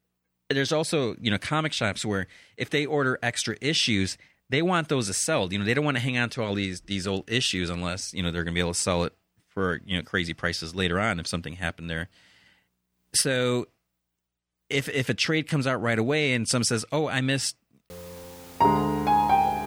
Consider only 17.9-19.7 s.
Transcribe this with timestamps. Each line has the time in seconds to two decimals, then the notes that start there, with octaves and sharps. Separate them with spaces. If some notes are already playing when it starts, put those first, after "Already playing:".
Already playing: F2
18.61 D2 D3 G#3 A#5
19.07 G#5
19.29 G5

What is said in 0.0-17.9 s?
there's also you know comic shops where if they order extra issues, they want those to sell. You know, they don't want to hang on to all these these old issues unless you know they're going to be able to sell it for you know crazy prices later on if something happened there. So if if a trade comes out right away and someone says, "Oh, I missed